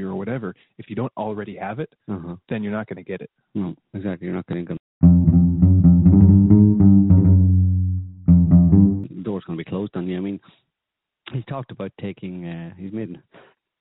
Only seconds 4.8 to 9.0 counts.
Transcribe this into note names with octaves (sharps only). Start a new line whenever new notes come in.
F2
E2
F2
F#2
F2
F#2
G2
F#2
G2
G#2
G2
F#2
G2
F#2
F2
F2
G2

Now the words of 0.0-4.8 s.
or whatever, if you don't already have it, Uh-huh. then you're not going to get it. No, exactly. You're not going to.